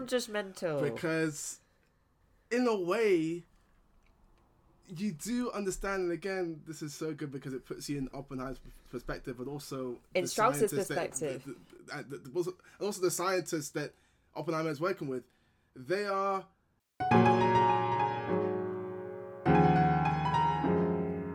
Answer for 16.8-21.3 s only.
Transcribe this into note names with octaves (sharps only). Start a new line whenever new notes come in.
F#5
A#2 F#3 G#5
G#5
A#5
A#5
G#5
A#5
G#5
G#2 F#3 C#5
D#2 C#3 F3 F#5
G#5
F#5
F#5
G#5
B5
A#5
F#2 F3 G#3